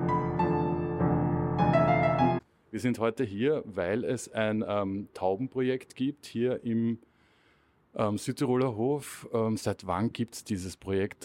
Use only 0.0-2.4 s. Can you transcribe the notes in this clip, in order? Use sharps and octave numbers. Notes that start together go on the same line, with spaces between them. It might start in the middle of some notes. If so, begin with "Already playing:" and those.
Already playing: F1 E2 D3 F3
B5
F1 E2 D3 F3 A5
F1 E2 D3 F3
F1 E2 D3 F3 G#5
E5
F5
E5
C3 F3 G#5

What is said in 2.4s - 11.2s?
Wir sind heute hier, weil es ein ähm, Taubenprojekt gibt hier im ähm, Südtiroler Hof. Ähm, seit wann gibt es dieses Projekt?